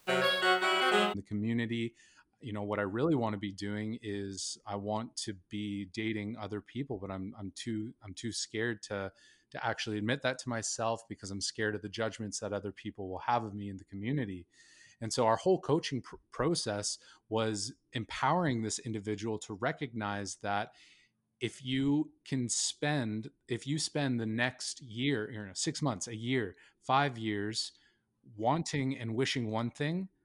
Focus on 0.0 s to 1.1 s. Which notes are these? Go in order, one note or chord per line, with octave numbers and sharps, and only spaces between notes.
C3 F#3
C#5
F#3 C#4 F#4
G3 E4 F#4
C4 F#4
F#3 G#3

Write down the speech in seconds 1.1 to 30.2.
the community you know what I really want to be doing is I want to be dating other people, but I'm I'm too I'm too scared to to actually admit that to myself because I'm scared of the judgments that other people will have of me in the community. And so our whole coaching pr- process was empowering this individual to recognize that if you can spend if you spend the next year, you know, 6 months, a year, 5 years wanting and wishing one thing,